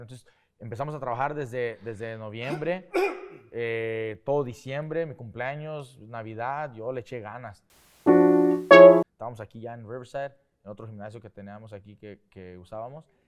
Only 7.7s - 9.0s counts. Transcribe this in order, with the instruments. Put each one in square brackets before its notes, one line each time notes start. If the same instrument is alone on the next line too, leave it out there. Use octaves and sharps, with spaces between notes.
[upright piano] F3 D4 F#4
[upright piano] F3 E4 G#4 [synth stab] C#5